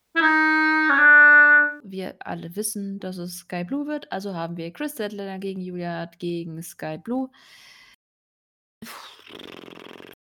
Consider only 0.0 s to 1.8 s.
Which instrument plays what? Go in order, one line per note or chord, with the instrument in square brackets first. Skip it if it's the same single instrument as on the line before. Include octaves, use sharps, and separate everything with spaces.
[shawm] E4
D#4
C#4
D4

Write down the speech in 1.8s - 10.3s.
Wir alle wissen, dass es Sky Blue wird, also haben wir Chris Statlander gegen Julia Hart gegen Sky Blue.